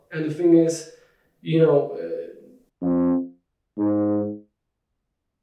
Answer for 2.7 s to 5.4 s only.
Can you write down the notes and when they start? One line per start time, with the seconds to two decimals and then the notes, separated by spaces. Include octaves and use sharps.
2.82 F2
3.78 G#2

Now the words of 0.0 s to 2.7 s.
And the thing is, you know, uh,